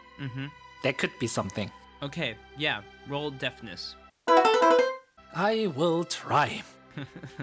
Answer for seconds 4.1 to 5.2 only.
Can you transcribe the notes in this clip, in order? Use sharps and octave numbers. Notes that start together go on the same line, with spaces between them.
E4 B4
F#4
A4
B4
E4 C5
B4
C5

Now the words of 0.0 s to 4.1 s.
Mm-hmm. there could be something. Okay, yeah. Roll deftness.